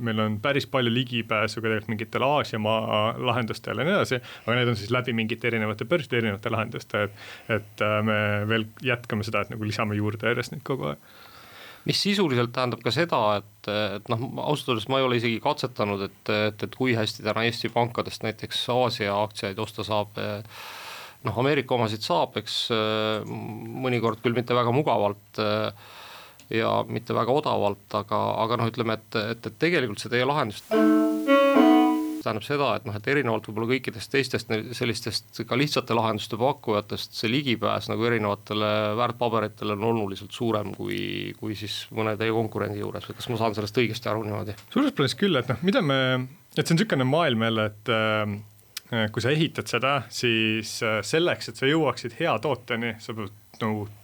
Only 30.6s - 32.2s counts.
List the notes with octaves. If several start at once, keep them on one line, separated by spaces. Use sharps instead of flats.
A3 D#4 A4 E5
C#4
B3 D#4 A4 E5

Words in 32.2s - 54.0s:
tähendab seda, et noh, et erinevalt võib-olla kõikidest teistest sellistest ka lihtsate lahenduste pakkujatest, see ligipääs nagu erinevatele väärtpaberitele on oluliselt suurem kui, kui siis mõne teie konkurendi juures või kas ma saan sellest õigesti aru niimoodi? suures plaanis küll, et noh, mida me, et see on niisugune maailm jälle, et äh, kui sa ehitad seda, siis äh, selleks, et sa jõuaksid hea tooteni, sa pead nagu